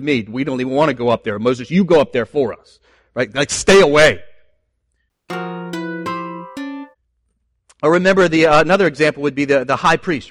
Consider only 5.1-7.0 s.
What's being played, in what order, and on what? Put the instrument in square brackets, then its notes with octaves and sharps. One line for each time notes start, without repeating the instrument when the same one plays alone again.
[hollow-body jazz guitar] F3 F#4 [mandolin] G#4 A#4
[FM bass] E4 [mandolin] B4
[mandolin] G4 B5 E6 [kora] C5
[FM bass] C#4 [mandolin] D4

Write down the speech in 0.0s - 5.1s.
me. We don't even want to go up there. Moses, you go up there for us. Right? Like, stay away.